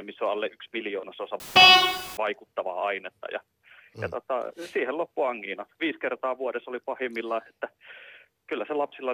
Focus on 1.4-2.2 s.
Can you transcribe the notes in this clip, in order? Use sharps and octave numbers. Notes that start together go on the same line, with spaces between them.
F#4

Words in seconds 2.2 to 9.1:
vaikuttavaa ainetta. Ja, mm. ja tota, siihen loppu angiina. Viisi kertaa vuodessa oli pahimmillaan, että kyllä se lapsilla